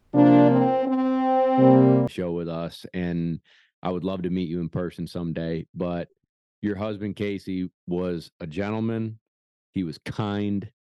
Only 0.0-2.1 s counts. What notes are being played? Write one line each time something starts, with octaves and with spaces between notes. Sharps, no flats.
C3 F3 A#3 D4
C4
C4
C3 G3 A#3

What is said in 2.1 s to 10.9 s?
show with us and I would love to meet you in person someday, but your husband Casey was a gentleman. He was kind.